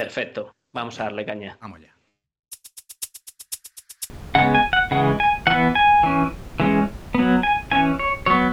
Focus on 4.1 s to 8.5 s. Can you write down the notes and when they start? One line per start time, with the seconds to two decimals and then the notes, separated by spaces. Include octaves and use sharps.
4.35 C#3 G#3 B3 F#5
4.55 G#5
4.73 F#5
4.91 C#3 E3 G#3 F#5
5.20 G#5
5.47 E3 B3 F#5
5.75 G#5
6.03 E3 C#4
6.60 E3 G#3 C#4
7.15 F#3 B3
7.43 G#5
7.71 E3 C#4 G#5
7.99 C#5
8.26 F#3 B3 C#5